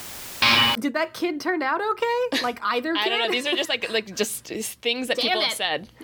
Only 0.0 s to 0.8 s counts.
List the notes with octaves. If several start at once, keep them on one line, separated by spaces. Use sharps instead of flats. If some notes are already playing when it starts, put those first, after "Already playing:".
A#2